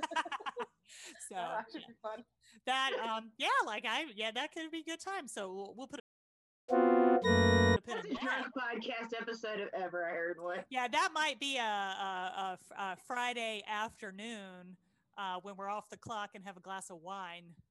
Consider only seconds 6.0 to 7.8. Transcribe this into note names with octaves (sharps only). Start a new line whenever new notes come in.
B3 C4 F4 F#4
F#2 A3 A#3 B4 A#6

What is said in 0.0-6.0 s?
so that yeah. fun. that um yeah like i yeah that could be good time so we'll, we'll put